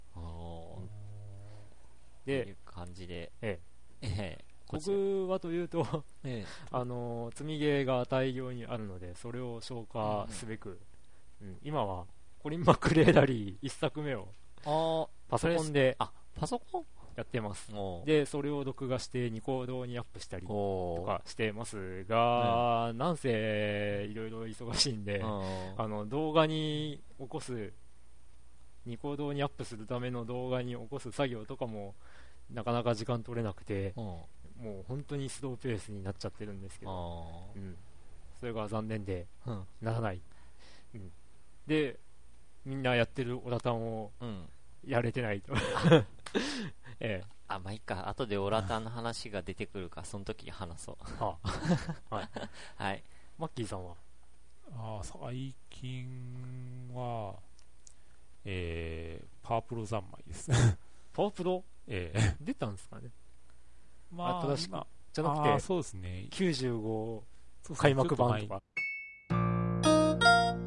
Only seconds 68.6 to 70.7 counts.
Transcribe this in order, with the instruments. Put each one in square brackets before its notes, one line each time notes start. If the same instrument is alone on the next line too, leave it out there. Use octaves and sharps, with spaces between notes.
[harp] C#7 E7
A#1 D6
[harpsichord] D#4 G#5
A#4 F5